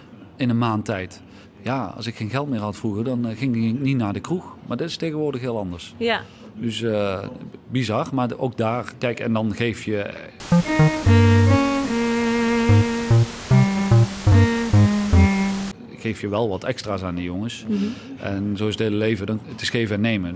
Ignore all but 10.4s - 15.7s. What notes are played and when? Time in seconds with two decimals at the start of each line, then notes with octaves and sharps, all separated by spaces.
10.52 F3
10.66 D#4
10.79 D#3
11.06 G2 A#3
11.48 C#4
11.88 A#3
12.69 G#2
13.10 A#2
13.51 C3 G3
13.91 A#2
14.27 G#2
14.32 G2 A#3
14.73 G#2 G#3
15.13 F2 G3